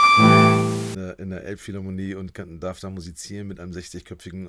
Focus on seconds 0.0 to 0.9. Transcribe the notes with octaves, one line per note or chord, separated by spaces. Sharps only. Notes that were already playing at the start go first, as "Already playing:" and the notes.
Already playing: D6
A2 E3 G3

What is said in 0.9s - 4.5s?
der, in der Elbphilharmonie und kann, darf da musizieren mit einem 60-köpfigen